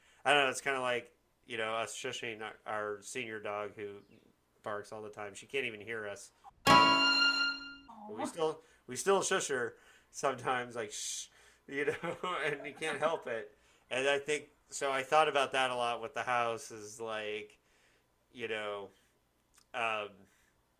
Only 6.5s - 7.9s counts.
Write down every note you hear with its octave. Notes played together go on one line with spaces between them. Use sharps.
C#4 E4 F6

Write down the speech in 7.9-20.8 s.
But we still we still shush her sometimes like shh you know and you can't help it and i think so i thought about that a lot with the house is like you know um